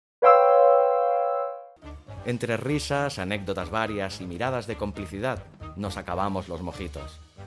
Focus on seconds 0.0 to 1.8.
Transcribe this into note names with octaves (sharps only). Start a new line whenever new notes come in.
B4 C#5 F5 G5 C6 E6